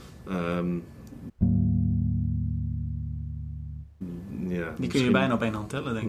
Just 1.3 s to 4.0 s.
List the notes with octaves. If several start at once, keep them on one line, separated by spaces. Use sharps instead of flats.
D2 G#2 F#3 A#3